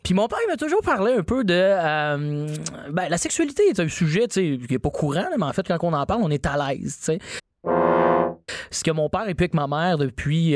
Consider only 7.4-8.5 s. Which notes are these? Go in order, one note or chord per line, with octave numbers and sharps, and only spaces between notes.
E2 A#2 F3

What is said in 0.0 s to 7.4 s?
Puis mon père, il m'a toujours parlé un peu de. euh, ben, la sexualité est un sujet, tu sais, qui est pas courant, mais en fait, quand on en parle, on est à l'aise, tu sais.